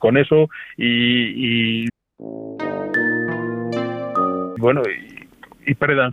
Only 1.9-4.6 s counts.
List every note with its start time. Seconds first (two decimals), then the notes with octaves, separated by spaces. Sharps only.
2.20 A1
2.59 G1 D#4
2.94 A#2 A6
3.28 E3 F4
3.72 C4 D5
4.15 F#2 D#6